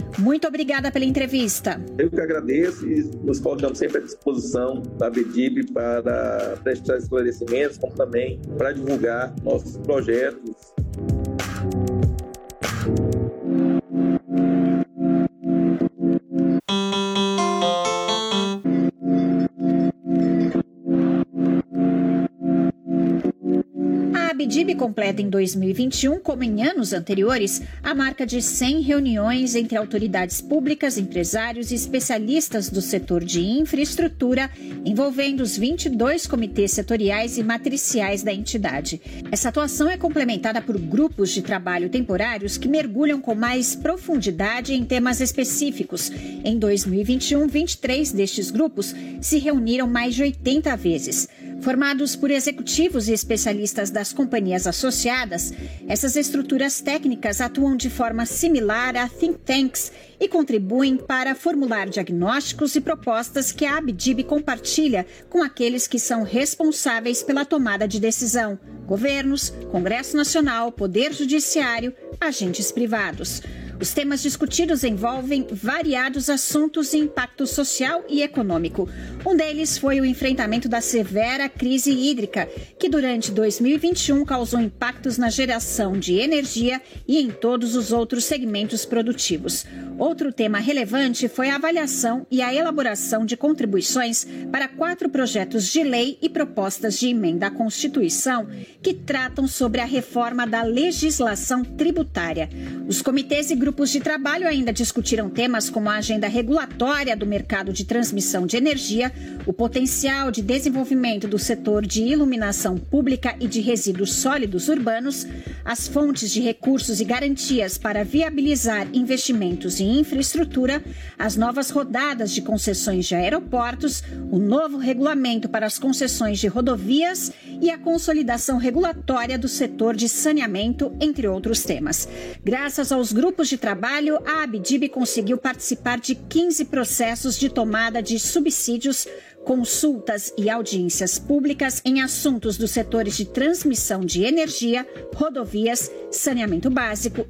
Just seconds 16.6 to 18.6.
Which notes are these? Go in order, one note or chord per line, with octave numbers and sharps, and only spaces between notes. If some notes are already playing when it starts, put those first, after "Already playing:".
G3
G3
G3
F4
F3
A4
A3
G3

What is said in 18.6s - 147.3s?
Abdib completa em 2021, como em anos anteriores, a marca de 100 reuniões entre autoridades públicas, empresários e especialistas do setor de infraestrutura, envolvendo os 22 comitês setoriais e matriciais da entidade. Essa atuação é complementada por grupos de trabalho temporários que mergulham com mais profundidade em temas específicos. Em 2021, 23 destes grupos se reuniram mais de 80 vezes. Formados por executivos e especialistas das companhias associadas, essas estruturas técnicas atuam de forma similar a think tanks e contribuem para formular diagnósticos e propostas que a Abdib compartilha com aqueles que são responsáveis pela tomada de decisão: governos, Congresso Nacional, Poder Judiciário, agentes privados. Os temas discutidos envolvem variados assuntos de impacto social e econômico. Um deles foi o enfrentamento da severa crise hídrica, que durante 2021 causou impactos na geração de energia e em todos os outros segmentos produtivos. Outro tema relevante foi a avaliação e a elaboração de contribuições para quatro projetos de lei e propostas de emenda à Constituição que tratam sobre a reforma da legislação tributária. Os comitês e grupos grupos de trabalho ainda discutiram temas como a agenda regulatória do mercado de transmissão de energia, o potencial de desenvolvimento do setor de iluminação pública e de resíduos sólidos urbanos, as fontes de recursos e garantias para viabilizar investimentos em infraestrutura, as novas rodadas de concessões de aeroportos, o novo regulamento para as concessões de rodovias e a consolidação regulatória do setor de saneamento, entre outros temas. Graças aos grupos de trabalho, a Abdib conseguiu participar de 15 processos de tomada de subsídios consultas e audiências públicas em assuntos dos setores de transmissão de energia, rodovias, saneamento básico